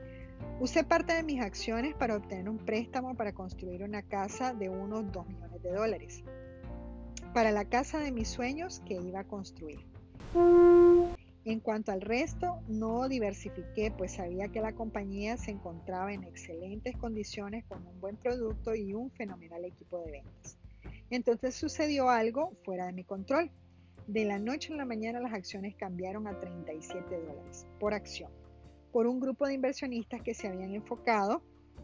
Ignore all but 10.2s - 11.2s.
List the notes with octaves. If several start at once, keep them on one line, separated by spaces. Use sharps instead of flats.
F4